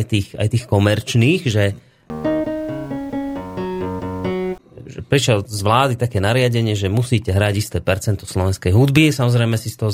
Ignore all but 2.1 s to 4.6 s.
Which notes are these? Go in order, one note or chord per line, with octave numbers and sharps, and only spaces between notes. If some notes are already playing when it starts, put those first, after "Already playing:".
Already playing: D#2
D#4
D#4
C#3
C#4
C#4
F#2
F#3
F#2
F#2
F#3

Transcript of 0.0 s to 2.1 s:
aj tých, aj tých komerčných, že,